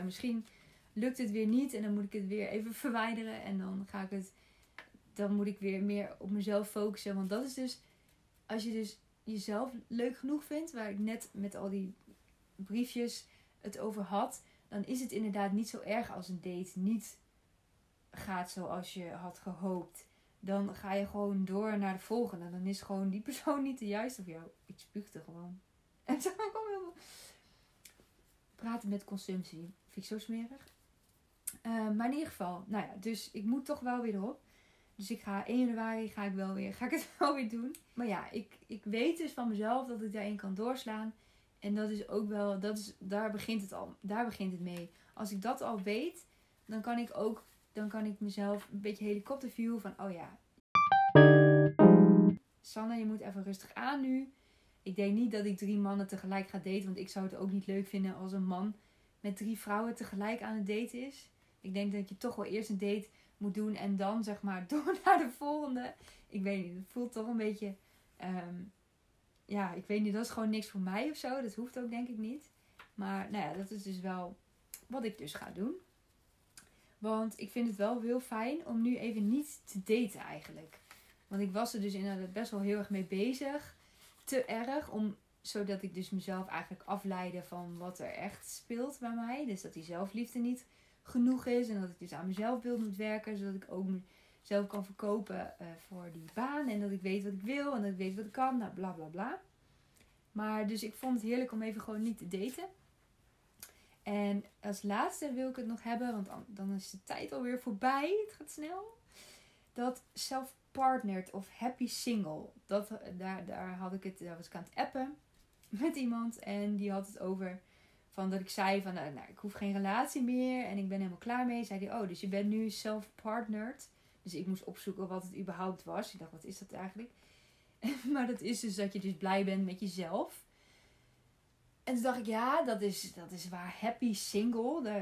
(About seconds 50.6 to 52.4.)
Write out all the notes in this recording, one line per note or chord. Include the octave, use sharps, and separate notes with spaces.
D6
G5
D3 D#4 G4 D5 G#6
F3 G3 G#3 D#4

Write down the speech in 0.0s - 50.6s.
Misschien lukt het weer niet en dan moet ik het weer even verwijderen. En dan ga ik het. Dan moet ik weer meer op mezelf focussen. Want dat is dus. Als je dus jezelf leuk genoeg vindt, waar ik net met al die briefjes het over had, dan is het inderdaad niet zo erg als een date niet gaat zoals je had gehoopt. dan ga je gewoon door naar de volgende. Dan is gewoon die persoon niet de juiste voor jou. Ik spuugde gewoon. En zo kwam heel Praten met consumptie. Vind ik zo smerig. Uh, maar in ieder geval, nou ja, dus ik moet toch wel weer erop. Dus ik ga 1 januari ga ik wel weer, ga ik het wel weer doen. Maar ja, ik, ik weet dus van mezelf dat ik daarin kan doorslaan. En dat is ook wel, dat is, daar begint het al. Daar begint het mee. Als ik dat al weet, dan kan ik ook, dan kan ik mezelf een beetje helikopterview van, oh ja,